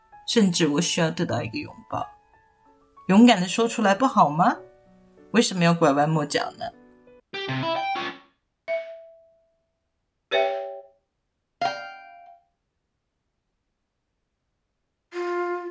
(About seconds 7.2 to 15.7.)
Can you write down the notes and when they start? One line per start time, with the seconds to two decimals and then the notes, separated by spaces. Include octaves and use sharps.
7.34 G4
7.48 C3
7.63 E4
7.77 G5
7.96 C#4 F4
8.68 E5
10.31 G4 B4 C#5 E5 G5
11.61 F5 G5
15.14 F4